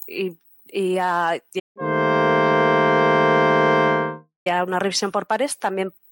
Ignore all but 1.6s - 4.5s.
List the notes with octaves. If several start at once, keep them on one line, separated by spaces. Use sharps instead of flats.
D#3 G3 A3 A#3 C5